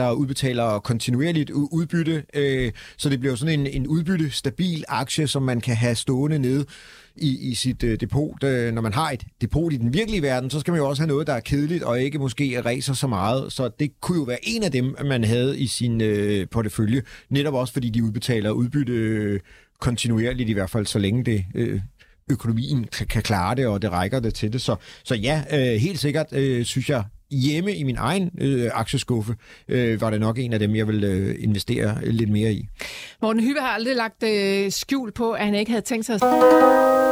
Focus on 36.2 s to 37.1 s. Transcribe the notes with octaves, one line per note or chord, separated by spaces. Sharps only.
B3
D#4
B3
D#4
C4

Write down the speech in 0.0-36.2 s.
der udbetaler kontinuerligt udbytte, øh, så det bliver jo sådan en, en udbytte stabil aktie, som man kan have stående nede i, i sit øh, depot. Øh, når man har et depot i den virkelige verden, så skal man jo også have noget, der er kedeligt, og ikke måske ræser så meget. Så det kunne jo være en af dem, man havde i sin øh, portefølje, netop også fordi de udbetaler udbytte øh, kontinuerligt, i hvert fald så længe det... Øh, økonomien kan, kan klare det, og det rækker det til det. Så, så ja, øh, helt sikkert øh, synes jeg, hjemme i min egen øh, aktieskuffe, øh, var det nok en af dem, jeg vil øh, investere lidt mere i. Morten Hyppe har aldrig lagt øh, skjul på, at han ikke havde tænkt sig at